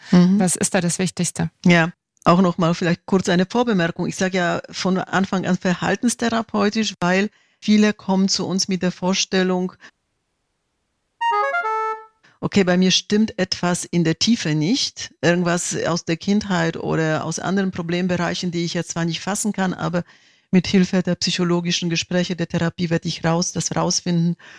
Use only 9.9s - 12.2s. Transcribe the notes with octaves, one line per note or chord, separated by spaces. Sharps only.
A#5
G#4
C#5
F5
A4